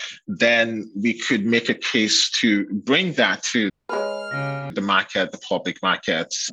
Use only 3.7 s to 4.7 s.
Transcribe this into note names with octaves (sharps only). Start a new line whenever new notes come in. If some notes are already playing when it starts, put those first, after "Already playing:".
G#3 B4 C#5 G#5 B5 F6
C#3 G4 A#6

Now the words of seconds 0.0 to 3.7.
then we could make a case to bring that to